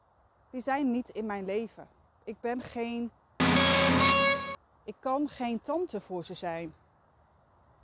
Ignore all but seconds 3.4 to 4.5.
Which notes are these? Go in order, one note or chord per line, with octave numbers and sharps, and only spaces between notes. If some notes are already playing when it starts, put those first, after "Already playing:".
Already playing: F2 G#3 B3
C#5
C#5